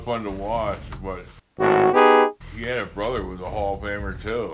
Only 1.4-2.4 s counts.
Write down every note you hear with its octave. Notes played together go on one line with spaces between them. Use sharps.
G#1 A2 F#4
B3 D#4 G4 G#4 B4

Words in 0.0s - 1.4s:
of fun to watch, but